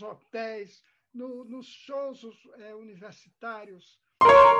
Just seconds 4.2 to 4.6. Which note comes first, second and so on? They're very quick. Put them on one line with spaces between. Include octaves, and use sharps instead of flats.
C6 A#4 C#5